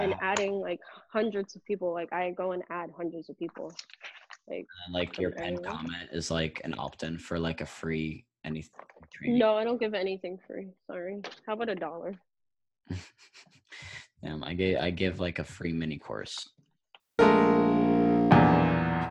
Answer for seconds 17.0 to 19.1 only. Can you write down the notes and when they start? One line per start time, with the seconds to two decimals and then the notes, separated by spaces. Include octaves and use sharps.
17.19 A#1 G#3 A3 A#4
18.31 B1 E2 A#2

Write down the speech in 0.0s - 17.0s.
and adding like hundreds of people. Like I go and add hundreds of people. Like And, like your pen comment is like an opt-in for like a free anything training. no, I don't give anything free. Sorry. How about a dollar? Damn, I gave I give like a free mini course.